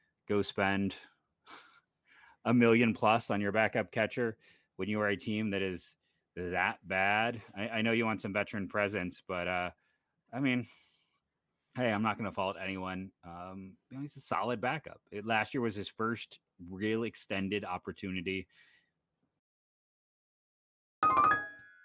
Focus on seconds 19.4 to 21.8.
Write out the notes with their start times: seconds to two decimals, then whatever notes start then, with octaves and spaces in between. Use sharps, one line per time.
21.03 D#6
21.10 C6
21.17 D6
21.24 D#6
21.31 G#6